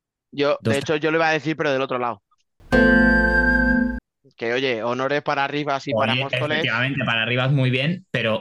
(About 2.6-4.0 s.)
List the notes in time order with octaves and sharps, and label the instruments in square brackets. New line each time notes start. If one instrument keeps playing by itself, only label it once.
[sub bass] A1 [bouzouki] F3 [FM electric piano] A3 B3 [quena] G6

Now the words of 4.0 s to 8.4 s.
Que oye, honores para Rivas y para Móstoles efectivamente, para arriba es muy bien, pero